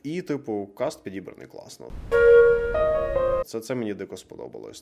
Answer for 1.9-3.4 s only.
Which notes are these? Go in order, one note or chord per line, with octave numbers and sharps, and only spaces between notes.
A#4 C#5
D#5
C#5
C5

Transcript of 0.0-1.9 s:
І, типу, каст підібраний класно.